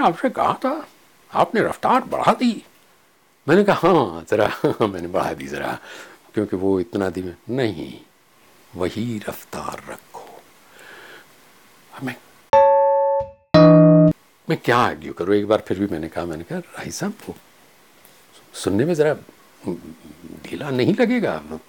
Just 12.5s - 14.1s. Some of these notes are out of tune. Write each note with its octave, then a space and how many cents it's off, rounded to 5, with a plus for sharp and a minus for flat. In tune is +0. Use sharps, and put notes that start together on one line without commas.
C#5 +0 A5 +0
E3 +0 D4 +20 D#5 +0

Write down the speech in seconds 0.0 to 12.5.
आपसे कहा था, आपने रफ्तार बढ़ा दी। मैंने कहा हाँ ज़रा मैंने बढ़ा दी ज़रा, क्योंकि वो इतना धीमे नहीं, वही रफ्तार रखो मैं